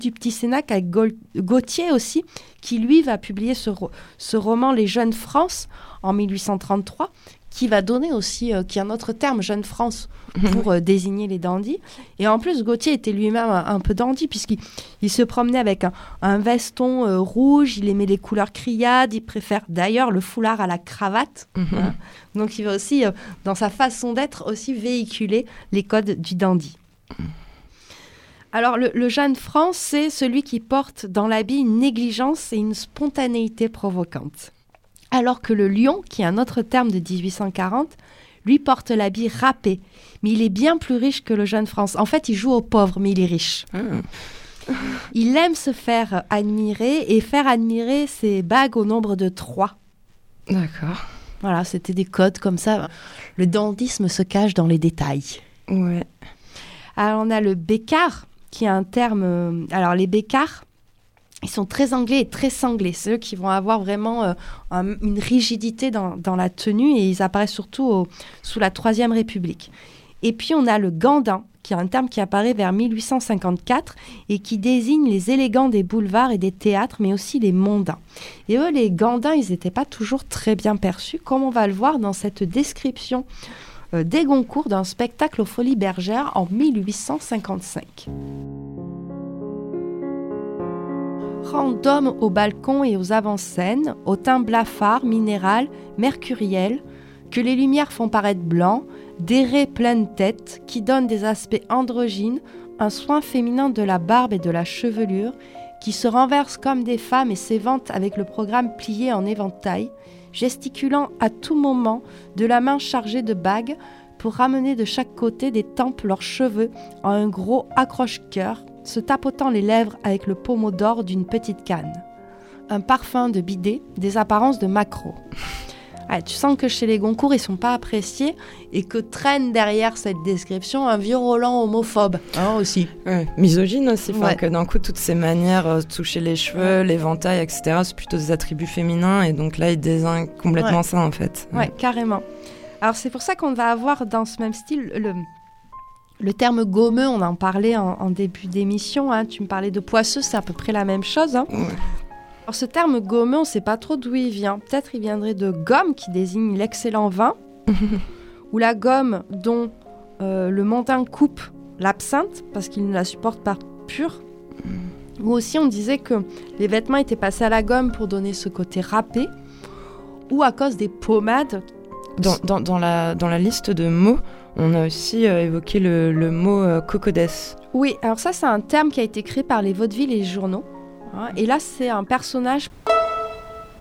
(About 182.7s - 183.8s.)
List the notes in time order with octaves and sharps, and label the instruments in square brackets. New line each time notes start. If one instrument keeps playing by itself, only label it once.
[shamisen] A4 E5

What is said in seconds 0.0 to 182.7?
du petit Cénacle avec Gautier aussi, qui lui va publier ce, ro- ce roman Les Jeunes France en 1833, qui va donner aussi, euh, qui est un autre terme, Jeune France, pour euh, désigner les dandys. Et en plus, Gautier était lui-même un, un peu dandy, puisqu'il il se promenait avec un, un veston euh, rouge, il aimait les couleurs criades, il préfère d'ailleurs le foulard à la cravate. Mhm. Donc il va aussi, dans sa façon d'être, aussi véhiculer les codes du dandy. Alors le, le jeune France, c'est celui qui porte dans l'habit une négligence et une spontanéité provocante. Alors que le lion, qui est un autre terme de 1840, lui porte l'habit râpé, mais il est bien plus riche que le jeune France. En fait, il joue au pauvre, mais il est riche. Ah. Il aime se faire admirer et faire admirer ses bagues au nombre de trois. D'accord. Voilà, c'était des codes comme ça. Le dandisme se cache dans les détails. Ouais. Alors on a le bécard, qui est un terme... euh, alors les bécards, ils sont très anglais et très sanglés. C'est eux qui vont avoir vraiment euh, un- une rigidité dans, la tenue et ils apparaissent surtout sous la Troisième République. Et puis on a le gandin, qui est un terme qui apparaît vers 1854 et qui désigne les élégants des boulevards et des théâtres, mais aussi les mondains. Et eux, les gandins, ils n'étaient pas toujours très bien perçus, comme on va le voir dans cette description des Goncourt d'un spectacle aux Folies Bergères en 1855. Rang d'hommes au balcon et aux avant-scènes, au teint blafard, minéral, mercuriel, que les lumières font paraître blanc, des raies pleines tête, qui donnent des aspects androgynes, un soin féminin de la barbe et de la chevelure, qui se renversent comme des femmes et s'éventent avec le programme plié en éventail, gesticulant à tout moment de la main chargée de bagues pour ramener de chaque côté des tempes leurs cheveux en un gros accroche-cœur, se tapotant les lèvres avec le pommeau d'or d'une petite canne. Un parfum de bidet, des apparences de maquereau. Ah, tu sens que chez les Goncourt, ils sont pas appréciés et que traîne derrière cette description un vieux Roland homophobe hein, aussi. Ouais, misogyne aussi, Ouais. que d'un coup, toutes ces manières, euh, toucher les cheveux, l'éventail, etc., c'est plutôt des attributs féminins, et donc là, il désigne complètement Ouais. ça, en fait. Ouais, carrément. Alors c'est pour ça qu'on va avoir dans ce même style le, le terme gommeux, on en parlait en, en début d'émission, hein, tu me parlais de poisseux, c'est à peu près la même chose. hein. Alors ce terme gommeux, on ne sait pas trop d'où il vient. Peut-être il viendrait de gomme qui désigne l'excellent vin, ou la gomme dont euh, le montain coupe l'absinthe parce qu'il ne la supporte pas pure. Ou aussi on disait que les vêtements étaient passés à la gomme pour donner ce côté râpé, ou à cause des pommades Dans, dans, dans la, dans la liste de mots, on a aussi euh, évoqué le, le mot euh, cocodès. Oui, alors ça c'est un terme qui a été créé par les vaudevilles et les journaux. Hein, et là c'est un personnage